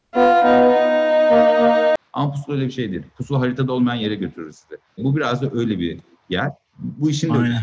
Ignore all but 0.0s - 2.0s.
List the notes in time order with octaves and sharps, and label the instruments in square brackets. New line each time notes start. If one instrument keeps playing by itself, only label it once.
[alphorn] B3 [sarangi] F4
[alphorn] B3 [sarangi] D#4
[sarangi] D#4
[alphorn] A#3
A#3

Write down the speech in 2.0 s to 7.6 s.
Ama pusula öyle bir şey değil. Pusula haritada olmayan yere götürür sizi. Bu biraz da öyle bir yer. Bu işin de